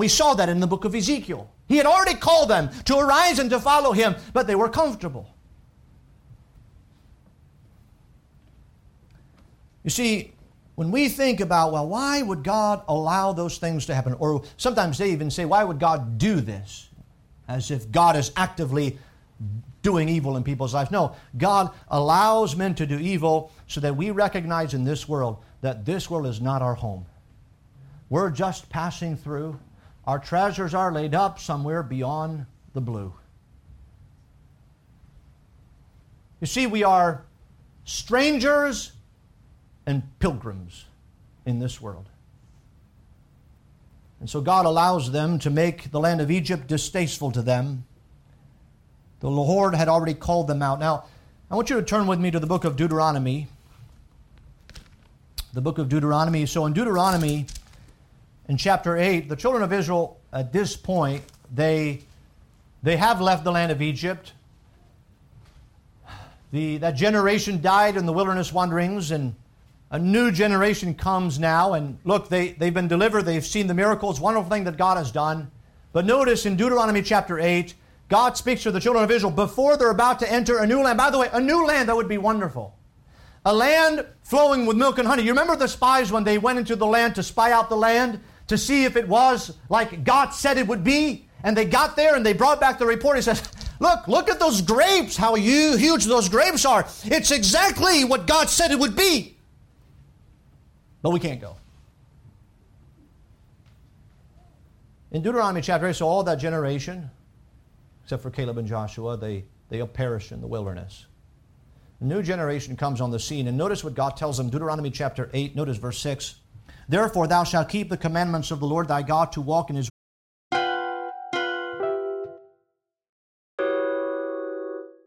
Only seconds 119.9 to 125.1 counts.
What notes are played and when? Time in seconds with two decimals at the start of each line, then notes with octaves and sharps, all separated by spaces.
120.52 F4 B4 F#5 G5
121.33 F4 B4
121.80 G4 E5
123.59 E4 F#4 G4 B4 C#5 D#6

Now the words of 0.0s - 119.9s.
We saw that in the book of Ezekiel. He had already called them to arise and to follow him, but they were comfortable. You see, when we think about, well, why would God allow those things to happen? Or sometimes they even say, why would God do this? As if God is actively doing evil in people's lives. No, God allows men to do evil so that we recognize in this world that this world is not our home. We're just passing through. Our treasures are laid up somewhere beyond the blue. You see, we are strangers and pilgrims in this world. And so God allows them to make the land of Egypt distasteful to them. The Lord had already called them out. Now, I want you to turn with me to the book of Deuteronomy. The book of Deuteronomy. So in Deuteronomy, in chapter 8, the children of Israel, at this point, they, they have left the land of Egypt. The, that generation died in the wilderness wanderings, and a new generation comes now, and look, they, they've been delivered, they've seen the miracles, wonderful thing that God has done. But notice in Deuteronomy chapter 8, God speaks to the children of Israel before they're about to enter a new land. By the way, a new land that would be wonderful. A land flowing with milk and honey. You remember the spies when they went into the land to spy out the land to see if it was like God said it would be? And they got there and they brought back the report. He says, Look, look at those grapes, how huge those grapes are. It's exactly what God said it would be. But we can't go. In Deuteronomy chapter 8, so all that generation, except for Caleb and Joshua, they, they perished in the wilderness. A new generation comes on the scene, and notice what God tells them. Deuteronomy chapter 8, notice verse 6. Therefore thou shalt keep the commandments of the Lord thy God to walk in his